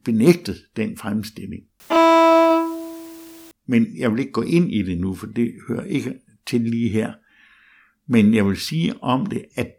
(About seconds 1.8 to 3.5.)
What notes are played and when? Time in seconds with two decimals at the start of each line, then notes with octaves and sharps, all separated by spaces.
1.91 E4